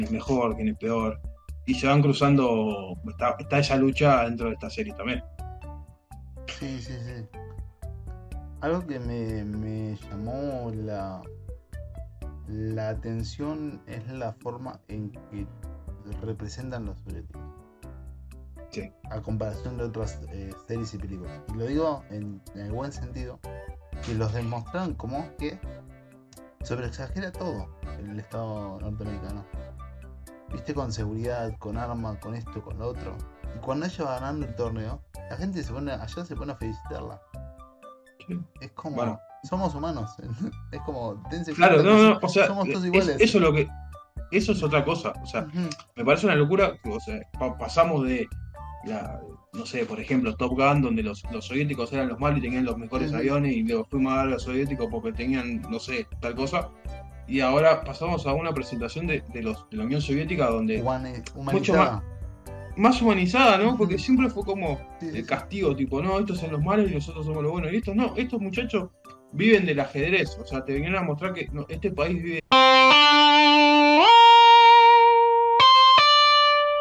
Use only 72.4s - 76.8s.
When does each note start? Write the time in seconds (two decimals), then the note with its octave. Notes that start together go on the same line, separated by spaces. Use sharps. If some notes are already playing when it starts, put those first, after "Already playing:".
72.52 C4
72.91 D4
74.06 A#4
75.60 C5
75.98 D5